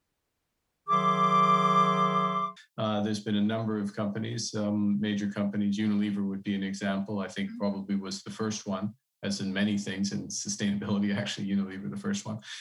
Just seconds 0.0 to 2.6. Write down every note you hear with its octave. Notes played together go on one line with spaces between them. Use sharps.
D#3 F#3 G#4 E5 C6 D6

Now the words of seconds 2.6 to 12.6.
Uh, there's been a number of companies, um, major companies. Unilever would be an example. I think probably was the first one, as in many things in sustainability. Actually, Unilever the first one,